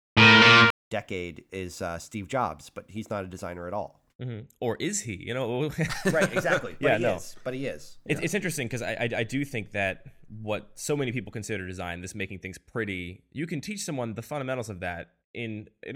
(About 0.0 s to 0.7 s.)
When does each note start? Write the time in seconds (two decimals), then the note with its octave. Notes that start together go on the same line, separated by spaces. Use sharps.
0.17 A2 A#4
0.41 A#2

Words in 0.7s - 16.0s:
decade is uh, Steve Jobs, but he's not a designer at all. Hmm or is he? You know, Right, exactly. But Yeah, he no. is. But he is. It's, it's interesting because I, I I do think that what so many people consider design, this making things pretty, you can teach someone the fundamentals of that in an